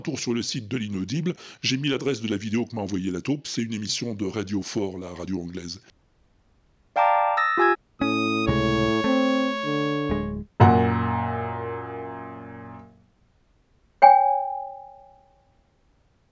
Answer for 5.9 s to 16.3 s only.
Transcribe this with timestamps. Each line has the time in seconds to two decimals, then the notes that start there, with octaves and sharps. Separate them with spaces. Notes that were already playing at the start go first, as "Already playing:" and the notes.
6.96 D5 F5 G5 A5 A#5 D6
7.37 D#6 E6 A6 A#6
7.57 F4 G4 G#5 E6 G#6
8.01 A2 C#4 D#6
8.47 C#2 C3 G#3 C#5
9.04 A3 C4
9.65 D3
10.10 D1 G#3
10.60 F#2 A#2 F#5
14.02 C#5 G5 G#5